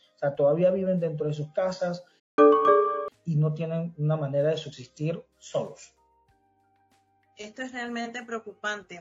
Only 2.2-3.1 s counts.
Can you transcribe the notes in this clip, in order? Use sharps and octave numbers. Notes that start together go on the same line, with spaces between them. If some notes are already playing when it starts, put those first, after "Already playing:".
D4 A4 D5 D6
C#6
G#4 D5 D6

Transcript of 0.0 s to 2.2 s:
O sea, todavía viven dentro de sus casas